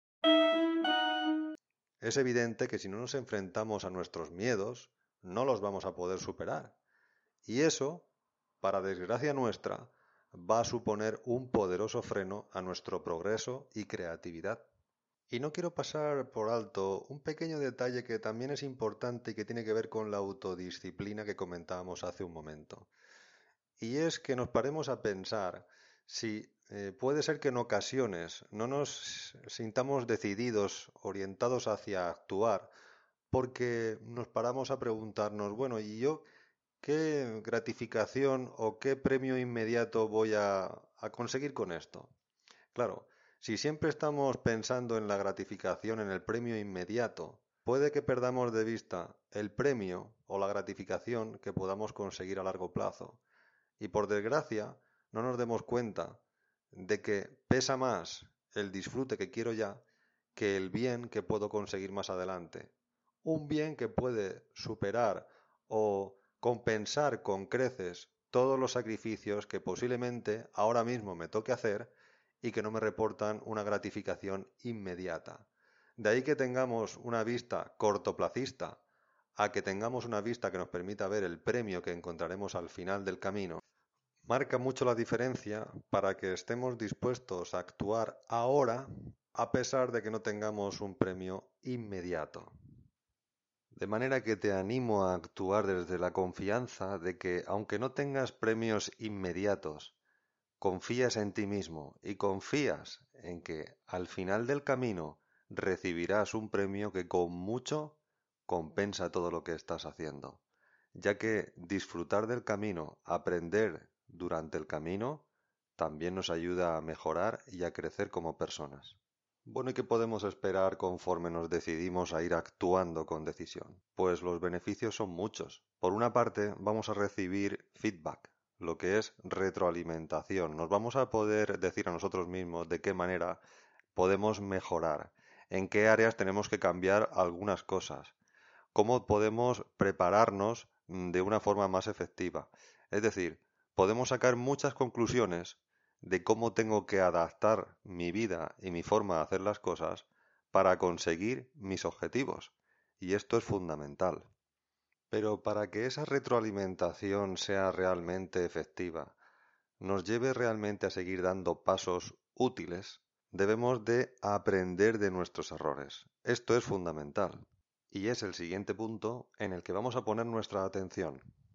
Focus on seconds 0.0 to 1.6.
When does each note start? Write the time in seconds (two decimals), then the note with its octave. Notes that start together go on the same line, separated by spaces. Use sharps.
0.24 D#4 E5
0.54 E4
0.85 D#4 F#5